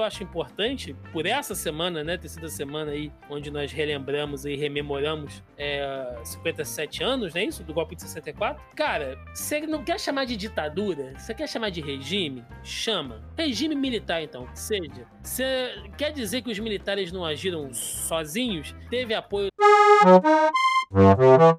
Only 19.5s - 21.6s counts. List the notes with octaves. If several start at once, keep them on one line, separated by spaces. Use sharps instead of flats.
G#4
F#3
D#4
C6
G2
C3
E3